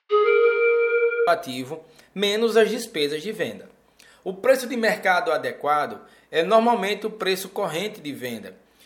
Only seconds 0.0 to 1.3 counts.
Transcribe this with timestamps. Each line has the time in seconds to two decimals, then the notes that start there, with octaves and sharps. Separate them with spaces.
0.10 G#4
0.25 A#4
0.41 A#4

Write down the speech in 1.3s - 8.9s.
ativo menos as despesas de venda. O preço de mercado adequado é normalmente o preço corrente de venda